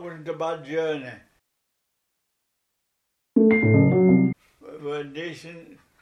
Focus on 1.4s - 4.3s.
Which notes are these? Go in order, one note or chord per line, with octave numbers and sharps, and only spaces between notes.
A3
C7
A2
F#1
F#3
C2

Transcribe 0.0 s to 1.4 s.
wasn't a bad journey.